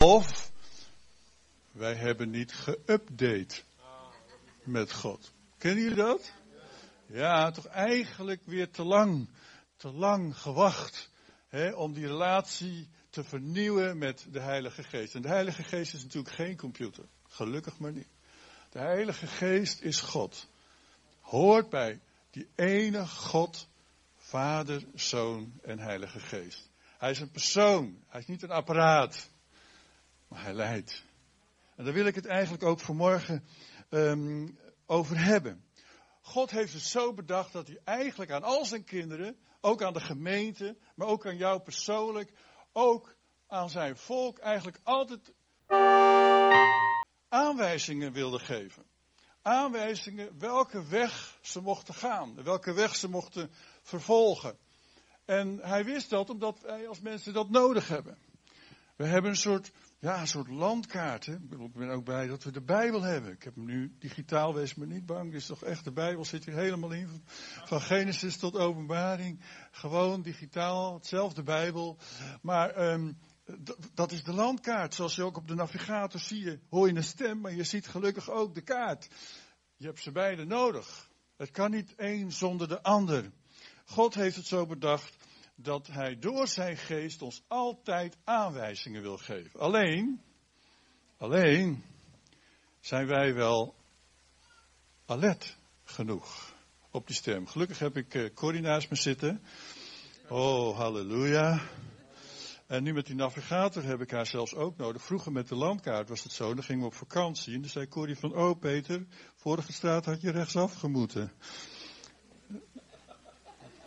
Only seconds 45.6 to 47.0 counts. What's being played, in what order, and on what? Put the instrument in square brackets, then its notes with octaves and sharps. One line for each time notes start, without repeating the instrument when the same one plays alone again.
[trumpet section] A#3 D5 [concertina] G4
[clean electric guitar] A#5 C6